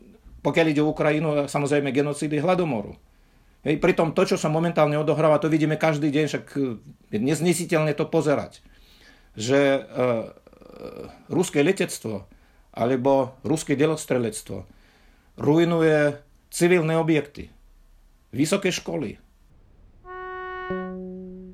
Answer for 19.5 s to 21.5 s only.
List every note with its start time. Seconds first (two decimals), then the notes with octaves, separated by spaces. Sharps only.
20.07 F#4
20.70 F#3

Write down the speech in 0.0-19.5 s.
pokiaľ ide o Ukrajinu, samozrejme genocídy hladomoru. Hej, pritom to, čo sa momentálne odohráva, to vidíme každý deň, však je neznesiteľne to pozerať. Že e, e, ruské letectvo alebo ruské delostrelectvo ruinuje civilné objekty, vysoké školy,